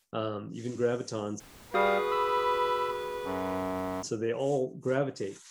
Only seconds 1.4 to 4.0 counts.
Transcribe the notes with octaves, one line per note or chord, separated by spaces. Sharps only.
G3 F#4 G#4 B4 F5 D#6
B5 E6
F#2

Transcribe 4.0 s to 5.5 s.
So they all gravitate.